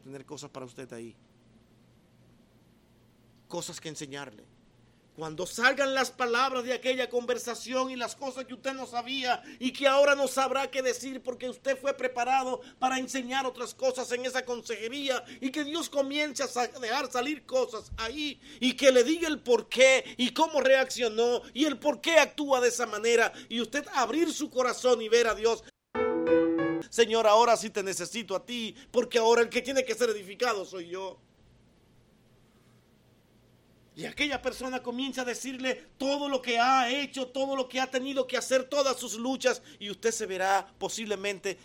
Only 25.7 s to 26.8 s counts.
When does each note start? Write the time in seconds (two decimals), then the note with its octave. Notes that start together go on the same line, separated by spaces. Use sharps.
25.95 B3 A4
26.10 E3
26.27 E3 B4
26.42 E3
26.58 D#3 C#5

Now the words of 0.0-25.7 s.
tener cosas para usted ahí, cosas que enseñarle cuando salgan las palabras de aquella conversación y las cosas que usted no sabía y que ahora no sabrá qué decir porque usted fue preparado para enseñar otras cosas en esa consejería y que Dios comience a dejar salir cosas ahí y que le diga el por qué y cómo reaccionó y el por qué actúa de esa manera y usted abrir su corazón y ver a Dios,